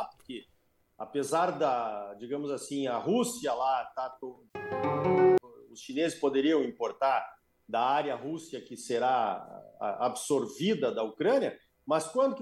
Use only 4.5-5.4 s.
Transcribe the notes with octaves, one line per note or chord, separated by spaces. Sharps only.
G#4
C4
D3
F#3
F#4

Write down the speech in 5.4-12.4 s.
os chineses poderiam importar da área Rússia que será absorvida da Ucrânia, mas quando que